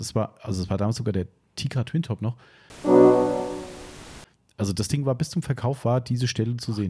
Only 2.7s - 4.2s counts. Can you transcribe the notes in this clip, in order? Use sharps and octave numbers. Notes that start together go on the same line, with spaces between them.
B2 F#3 B3 D4 F#4